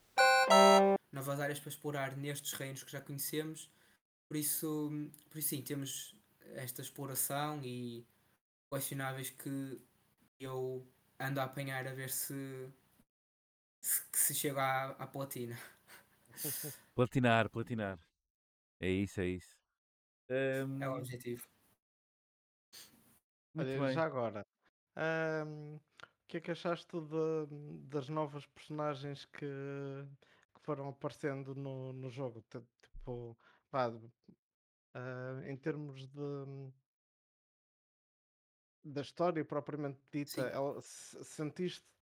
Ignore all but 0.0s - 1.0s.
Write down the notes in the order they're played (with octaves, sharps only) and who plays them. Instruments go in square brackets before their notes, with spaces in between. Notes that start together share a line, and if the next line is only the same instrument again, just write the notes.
[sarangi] C5 [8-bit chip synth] G5 F#6
[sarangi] G3 [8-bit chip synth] E5 A#5 E6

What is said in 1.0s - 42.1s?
novas áreas para explorar nestes reinos que já conhecemos. Por isso, por isso sim, temos esta exploração e colecionáveis que eu ando a apanhar a ver se se, se chega à, à platina. Platinar, platinar. É isso, é isso. É o objetivo. Muito Olha, bem. já agora, ahm, o que é que achaste de- das novas personagens que, que foram aparecendo no, no jogo? Ti- Tipo, vá, ah, em termos de, da história propriamente dita, ela- se- sentiste